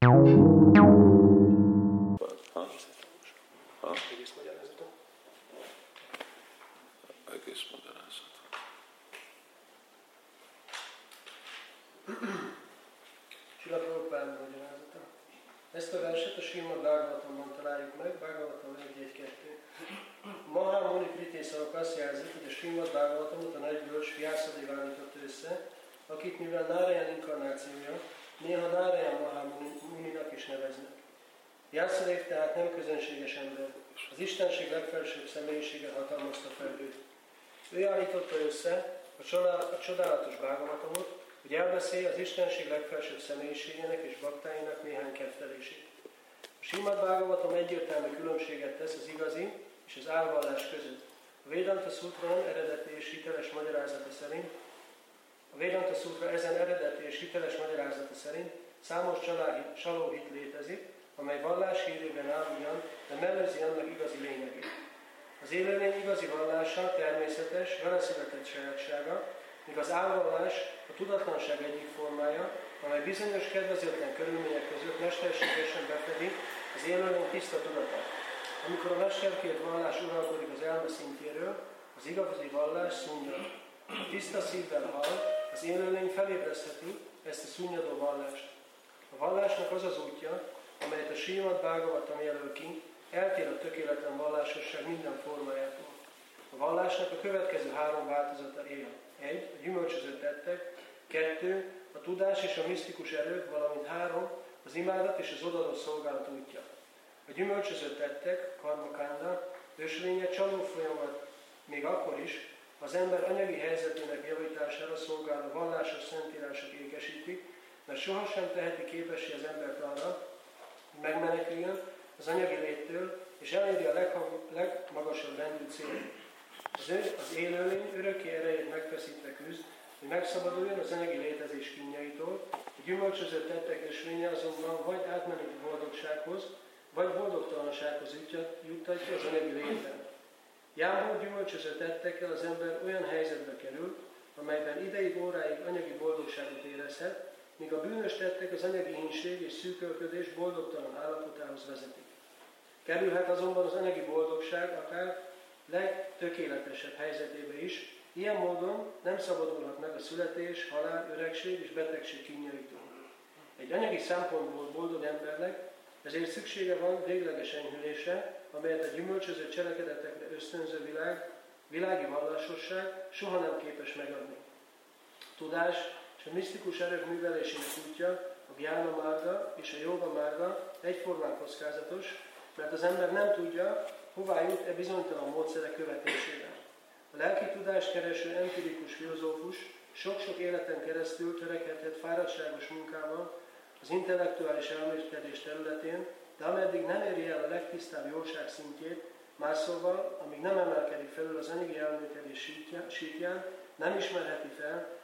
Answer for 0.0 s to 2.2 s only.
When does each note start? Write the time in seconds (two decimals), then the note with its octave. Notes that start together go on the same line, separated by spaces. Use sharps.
0.02 B2
0.13 C#3 E3
0.36 G2
0.44 D#3
0.59 G#2
0.75 G#3
0.82 G2
1.05 G#2 G3